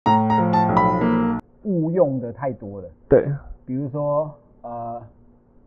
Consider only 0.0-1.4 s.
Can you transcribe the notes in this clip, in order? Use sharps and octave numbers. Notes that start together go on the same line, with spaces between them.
A2 A#5
A#5
F3
A5
B1
B5
A#3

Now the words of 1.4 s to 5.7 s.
误用的太多了。对，比如说呃，